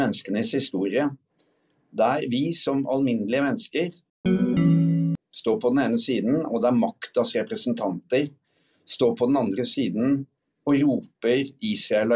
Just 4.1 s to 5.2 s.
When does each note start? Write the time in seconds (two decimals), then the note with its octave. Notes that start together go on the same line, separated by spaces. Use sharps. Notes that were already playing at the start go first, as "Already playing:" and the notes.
4.25 F#3 A#3
4.35 G3
4.39 B3
4.46 F#3
4.54 E3 C#4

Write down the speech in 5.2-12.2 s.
står på den ene siden, og der maktas representanter står på den andre siden og roper Israel